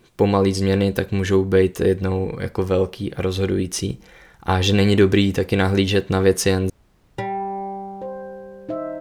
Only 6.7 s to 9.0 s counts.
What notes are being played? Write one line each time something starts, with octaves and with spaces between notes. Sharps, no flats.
G3
C5
D#4 C5 E5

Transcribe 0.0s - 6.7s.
pomalý změny tak můžou být jednou jako velký a rozhodující a že není dobrý taky nahlížet na věci jen